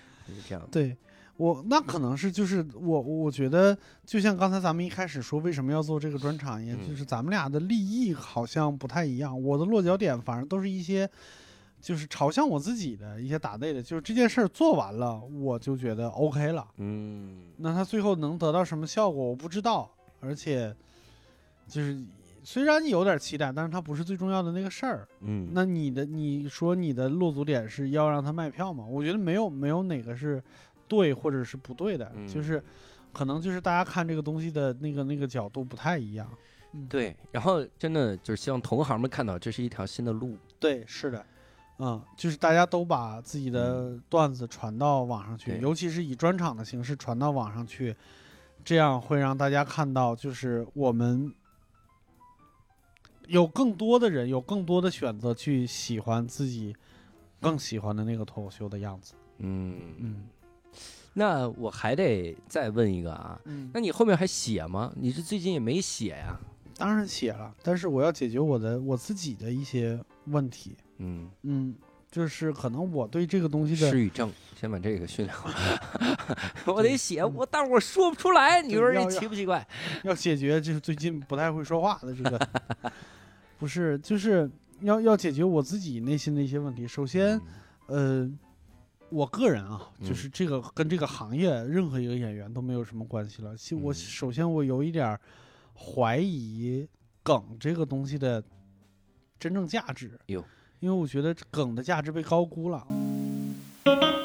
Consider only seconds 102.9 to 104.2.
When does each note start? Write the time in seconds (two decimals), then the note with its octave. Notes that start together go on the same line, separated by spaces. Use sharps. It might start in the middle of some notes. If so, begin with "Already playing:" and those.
Already playing: C#3 G#3 C#4
103.86 C#4
104.02 D#4